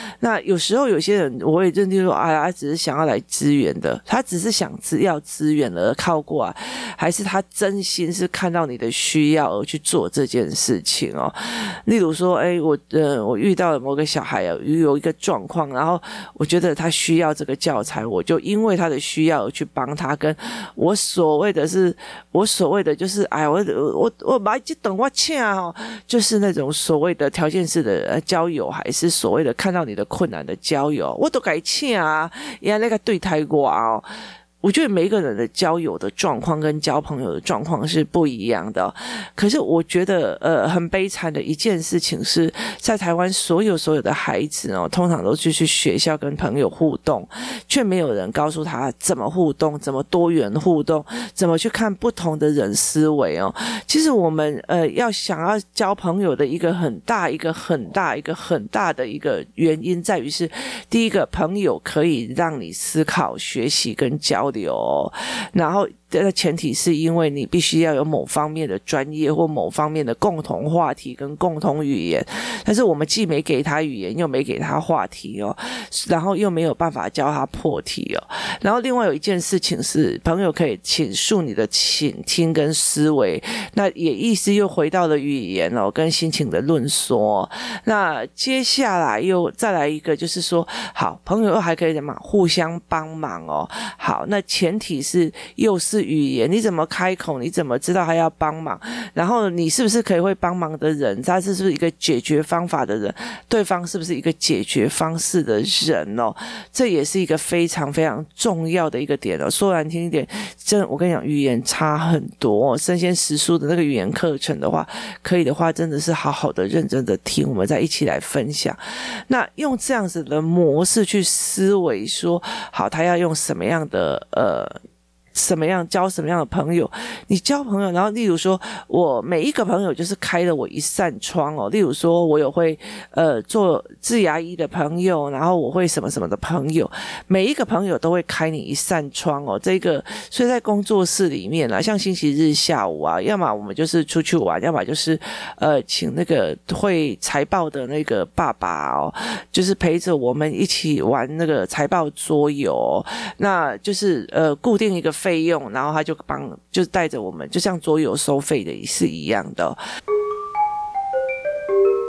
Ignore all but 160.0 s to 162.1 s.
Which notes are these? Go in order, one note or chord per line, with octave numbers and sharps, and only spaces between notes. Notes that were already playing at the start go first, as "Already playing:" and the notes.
G#4
D6
G#5
G5
C5
D7
D5
G4
A#4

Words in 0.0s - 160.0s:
那有时候有些人我也认定说，哎呀，他只是想要来支援的，他只是想只要支援而靠过来，还是他真心是看到你的需要而去做这件事情哦。例如说，哎，我呃，我遇到了某个小孩有有一个状况，然后我觉得他需要这个教材，我就因为他的需要而去帮他。跟我所谓的是，我所谓的就是。哎，我我我买就等我请啊，就是那种所谓的条件式的交友，还是所谓的看到你的困难的交友，我都该请啊，人家那个对待过哦。我觉得每一个人的交友的状况跟交朋友的状况是不一样的，可是我觉得呃很悲惨的一件事情是在台湾所有所有的孩子哦，通常都是去学校跟朋友互动，却没有人告诉他怎么互动，怎么多元互动，怎么去看不同的人思维哦。其实我们呃要想要交朋友的一个很大一个很大一个很大的一个原因在于是，第一个朋友可以让你思考、学习跟交哦，然后。这个前提是因为你必须要有某方面的专业或某方面的共同话题跟共同语言，但是我们既没给他语言，又没给他话题哦，然后又没有办法教他破题哦。然后另外有一件事情是，朋友可以倾诉你的倾听跟思维，那也意思又回到了语言哦，跟心情的论说。那接下来又再来一个，就是说，好，朋友又还可以怎么互相帮忙哦。好，那前提是又是。语言你怎么开口？你怎么知道他要帮忙？然后你是不是可以会帮忙的人？他是不是一个解决方法的人？对方是不是一个解决方式的人哦？这也是一个非常非常重要的一个点哦。说难听一点，真我跟你讲，语言差很多哦。生鲜时书的那个语言课程的话，可以的话，真的是好好的认真的听，我们再一起来分享。那用这样子的模式去思维，说好，他要用什么样的呃？什么样交什么样的朋友？你交朋友，然后例如说，我每一个朋友就是开了我一扇窗哦。例如说，我有会呃做治牙医的朋友，然后我会什么什么的朋友，每一个朋友都会开你一扇窗哦。这个所以在工作室里面啊，像星期日下午啊，要么我们就是出去玩，要么就是呃请那个会财报的那个爸爸哦，就是陪着我们一起玩那个财报桌游，那就是呃固定一个费。费用，然后他就帮，就带着我们，就像桌游收费的是一样的，